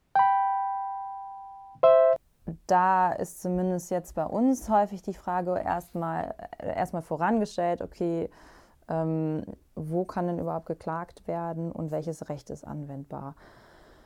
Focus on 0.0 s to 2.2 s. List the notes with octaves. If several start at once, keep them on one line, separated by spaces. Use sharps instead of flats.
G5 B5
C5 E5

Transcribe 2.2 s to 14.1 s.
da ist zumindest jetzt bei uns häufig die Frage erstmal erstmal vorangestellt, okay, ähm, wo kann denn überhaupt geklagt werden und welches Recht ist anwendbar?